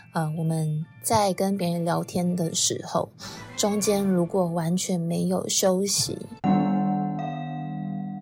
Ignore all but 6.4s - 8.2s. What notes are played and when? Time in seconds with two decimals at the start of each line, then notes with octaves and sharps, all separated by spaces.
6.44 D#3 G3 B3 D4 F#5
7.19 F5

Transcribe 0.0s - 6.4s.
呃，我们在跟别人聊天的时候，中间如果完全没有休息，